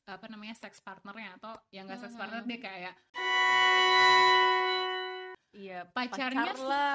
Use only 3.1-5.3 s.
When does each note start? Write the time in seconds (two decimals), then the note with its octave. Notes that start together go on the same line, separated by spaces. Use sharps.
3.20 F#4 B5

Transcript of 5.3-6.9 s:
iya pacarnya pacar lah.